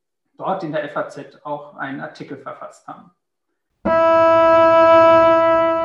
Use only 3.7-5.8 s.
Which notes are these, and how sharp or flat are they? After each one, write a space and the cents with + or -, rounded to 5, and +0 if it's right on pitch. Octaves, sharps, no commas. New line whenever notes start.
E4 -5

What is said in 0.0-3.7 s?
dort in der FAZ auch einen Artikel verfasst haben.